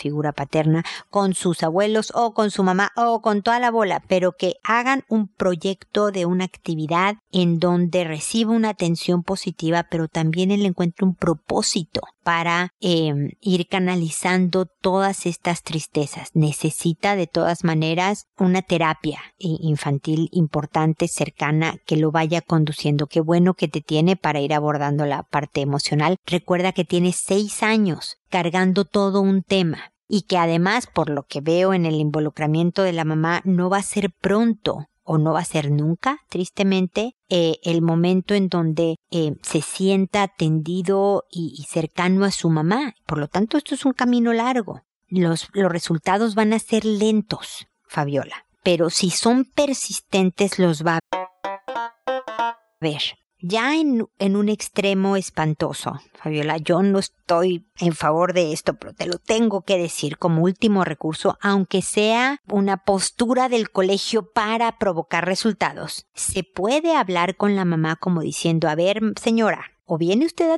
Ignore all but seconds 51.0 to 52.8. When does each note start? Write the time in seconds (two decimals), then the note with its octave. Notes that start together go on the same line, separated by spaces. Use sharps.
51.13 F#3
51.44 G3
51.68 C4
51.75 A#3
52.07 C4
52.28 A3
52.39 A#3